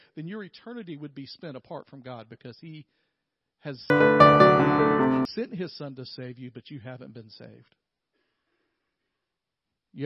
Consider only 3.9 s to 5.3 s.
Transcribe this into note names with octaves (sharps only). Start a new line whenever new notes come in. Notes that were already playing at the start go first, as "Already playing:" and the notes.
Already playing: G2 D3 B4
A3 B4
D2 D5
F#3 D5
D3
A3
C3